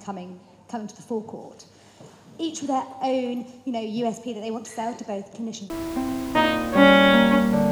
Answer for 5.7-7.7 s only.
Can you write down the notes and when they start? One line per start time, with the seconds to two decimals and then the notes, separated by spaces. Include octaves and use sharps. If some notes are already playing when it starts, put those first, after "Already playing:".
Already playing: E4
5.96 C4
6.35 A#2 D#4
6.74 G3 C#4
7.13 A#3
7.53 D3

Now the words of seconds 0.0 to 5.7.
coming coming to the forecourt, each with their own you know, USP that they want to sell to both clinicians